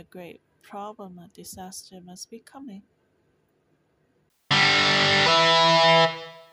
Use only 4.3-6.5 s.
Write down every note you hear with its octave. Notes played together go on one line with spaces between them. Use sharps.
D3 G3
B4 E5